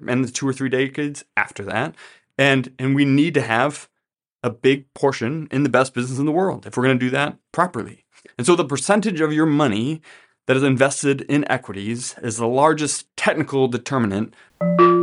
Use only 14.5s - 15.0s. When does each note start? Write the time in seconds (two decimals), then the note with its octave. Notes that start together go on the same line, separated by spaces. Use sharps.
14.61 F3
14.79 F4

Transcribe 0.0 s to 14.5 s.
and the two or three decades after that, and and we need to have a big portion in the best business in the world if we're going to do that properly. And so the percentage of your money that is invested in equities is the largest technical determinant